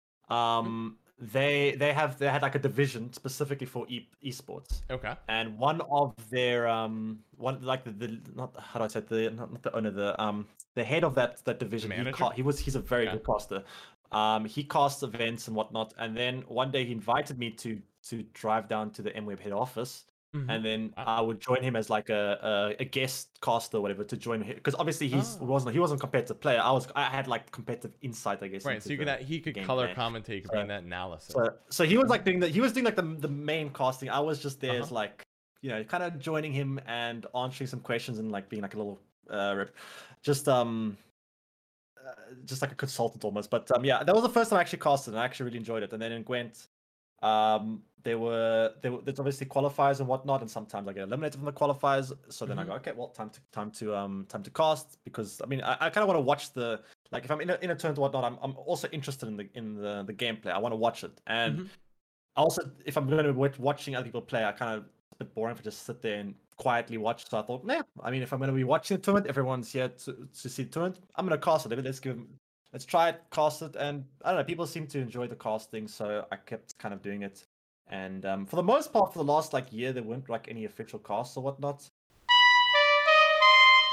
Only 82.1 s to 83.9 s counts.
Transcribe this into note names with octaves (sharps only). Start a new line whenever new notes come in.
B5
D5
D#5
C6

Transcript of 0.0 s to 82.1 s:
Um, they they have they had like a division specifically for e- esports, Okay. and one of their um one like the, the not how do I say it, the not, not the owner the um the head of that that division he, ca- he was he's a very Okay. good caster. Um, he casts events and whatnot, and then one day he invited me to to drive down to the MWeb head office Mhm. and then Wow. I would join him as like a a, a guest caster or whatever to join him because obviously he's Oh. wasn't he wasn't a competitive player. I was I had like competitive insight I guess. right. So you could he could color gameplay. commentate, So- bring that analysis. So so he was like doing that. He was doing like the the main casting. I was just there as Uh-huh. like you know kind of joining him and answering some questions and like being like a little uh rep, just um. Uh, just like a consultant almost, but um, yeah, that was the first time I actually casted, and I actually really enjoyed it. And then in Gwent, um, there were there there's obviously qualifiers and whatnot, and sometimes I get eliminated from the qualifiers. So then I Mhm. go, okay, well, time to time to um time to cast because I mean I, I kind of want to watch the like if I'm in a in a tournament or whatnot, I'm I'm also interested in the in the the gameplay. I want to watch it, and Mhm. also if I'm going to be watching other people play, I kind of it's a bit boring to just sit there and quietly watch. So I thought, nah, I mean, if I'm going to be watching the tournament, everyone's here to, to see the tournament. I'm going to cast it. Let's give, let's try it, cast it, and I don't know. People seem to enjoy the casting, so I kept kind of doing it. And um, for the most part, for the last like year, there weren't like any official casts or whatnot.